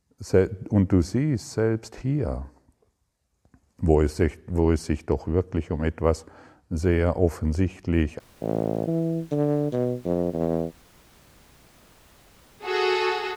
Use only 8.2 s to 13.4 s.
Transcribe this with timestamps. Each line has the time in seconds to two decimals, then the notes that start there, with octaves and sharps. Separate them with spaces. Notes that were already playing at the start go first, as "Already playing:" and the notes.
8.41 A1
8.87 E3
9.31 D3
9.72 B2
10.05 F2
10.33 E2
12.64 F#4 G#4 A4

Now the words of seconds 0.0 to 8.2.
und du siehst selbst hier, wo es, sich, wo es sich doch wirklich um etwas sehr offensichtlich